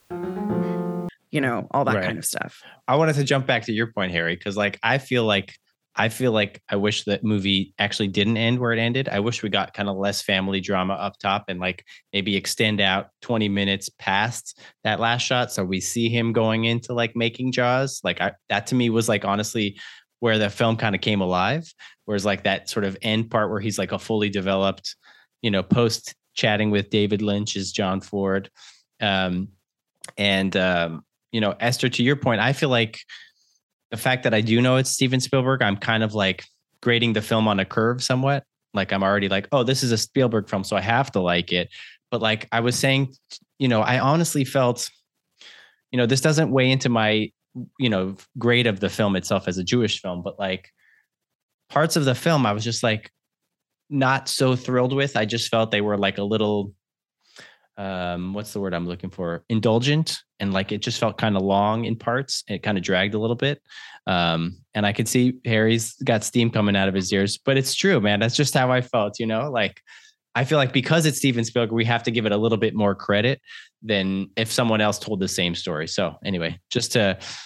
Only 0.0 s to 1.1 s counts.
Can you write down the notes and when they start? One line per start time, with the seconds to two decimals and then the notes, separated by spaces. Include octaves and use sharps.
0.10 F3
0.23 F#3
0.36 G#3
0.49 F3 F#3 A3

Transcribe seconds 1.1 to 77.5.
You know, all that right. kind of stuff. I wanted to jump back to your point, Harry, because like I feel like I feel like I wish that movie actually didn't end where it ended. I wish we got kind of less family drama up top and like maybe extend out 20 minutes past that last shot so we see him going into like making Jaws. Like I, that to me was like honestly where the film kind of came alive. Whereas like that sort of end part where he's like a fully developed, you know, post chatting with David Lynch is John Ford. Um, and um, you know, Esther, to your point, I feel like the fact that I do know it's Steven Spielberg, I'm kind of like grading the film on a curve somewhat. Like I'm already like, oh, this is a Spielberg film, so I have to like it. But like I was saying, you know, I honestly felt, you know, this doesn't weigh into my you know grade of the film itself as a Jewish film, but like parts of the film, I was just like not so thrilled with. I just felt they were like a little um what's the word i'm looking for? Indulgent and like it just felt kind of long in parts. It kind of dragged a little bit. Um and i could see harry's got steam coming out of his ears but it's true man. That's just how i felt you know? Like i feel like because it's steven spielberg we have to give it a little bit more credit than if someone else told the same story so anyway just to